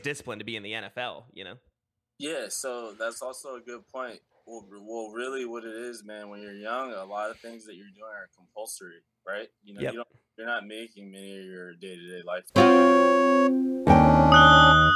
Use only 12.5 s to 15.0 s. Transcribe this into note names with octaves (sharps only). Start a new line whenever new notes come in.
C4 F4 F#4 C#5
D#2 C#4 D4 G5
D#6 F#6 G7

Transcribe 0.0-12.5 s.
discipline to be in the nfl you know? Yeah so that's also a good point. Well, well really what it is man when you're young a lot of things that you're doing are compulsory right? You know Yep. you don't you're not making many of your day-to-day life